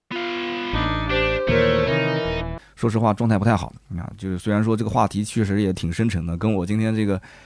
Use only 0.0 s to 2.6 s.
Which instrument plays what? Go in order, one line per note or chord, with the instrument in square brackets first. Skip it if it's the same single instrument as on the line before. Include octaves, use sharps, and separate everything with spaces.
[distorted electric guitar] B3 F5 [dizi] F4
[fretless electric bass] A1 [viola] D4 D#4
[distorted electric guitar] D4 [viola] G4 [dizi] C5
[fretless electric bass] D#2 A#2 E3 [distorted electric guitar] A3 [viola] A#4 C#5
[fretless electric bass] C3 D#3 [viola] E3 [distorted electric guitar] D#4 [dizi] A#4
[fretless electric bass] D#1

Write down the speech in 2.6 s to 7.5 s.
说实话状态不太好啊，就是虽然说这个话题确实也挺深沉的，跟我今天这个